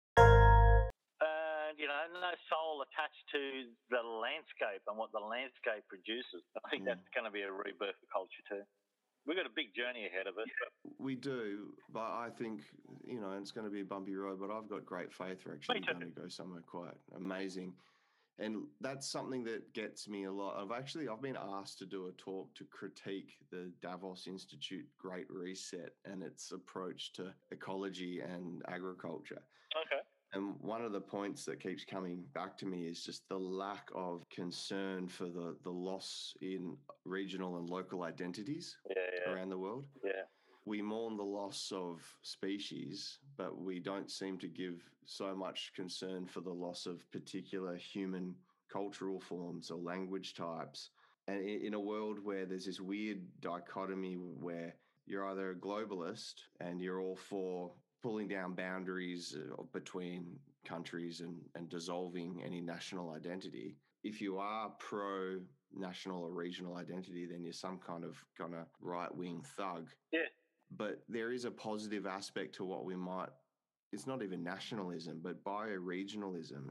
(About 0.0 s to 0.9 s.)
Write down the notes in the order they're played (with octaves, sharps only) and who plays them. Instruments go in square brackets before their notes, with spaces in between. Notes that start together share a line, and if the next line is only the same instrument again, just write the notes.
[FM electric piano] G#1 A#4 C5 F5 A#5 G#6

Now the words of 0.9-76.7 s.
and you know, no soul attached to the landscape and what the landscape produces. I think Mm. that's going to be a rebirth of culture too. We've got a big journey ahead of us. We do, but I think you know it's going to be a bumpy road. But I've got great faith we're actually going to go somewhere quite amazing, and that's something that gets me a lot. I've actually I've been asked to do a talk to critique the Davos Institute Great Reset and its approach to ecology and agriculture. Okay. And one of the points that keeps coming back to me is just the lack of concern for the, the loss in regional and local identities Yeah, yeah, around the world. yeah. We mourn the loss of species, but we don't seem to give so much concern for the loss of particular human cultural forms or language types. And in a world where there's this weird dichotomy where you're either a globalist and you're all for pulling down boundaries uh, between countries and, and dissolving any national identity. If you are pro national or regional identity, then you're some kind of kind of right wing thug. Yeah. But there is a positive aspect to what we might. It's not even nationalism, but bioregionalism.